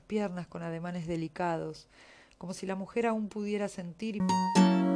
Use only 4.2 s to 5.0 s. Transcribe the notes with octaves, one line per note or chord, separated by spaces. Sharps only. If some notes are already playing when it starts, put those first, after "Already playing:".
Already playing: F#3
A#5
F#3 A#3 C#4 E4 A5